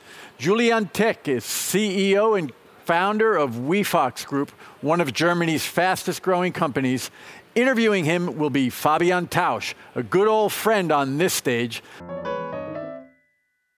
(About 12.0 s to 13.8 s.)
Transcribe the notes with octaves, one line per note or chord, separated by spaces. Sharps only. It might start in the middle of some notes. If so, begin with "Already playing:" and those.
Already playing: F2
E2 C#5
D5
G#3 B4 C#5
E2
G2 C#5 D#5
D#3
D5 E5
C4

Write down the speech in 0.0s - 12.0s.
Julian Teike is CEO and founder of WeFox Group, one of Germany's fastest growing companies. Interviewing him will be Fabian Tausch, a good old friend on this stage.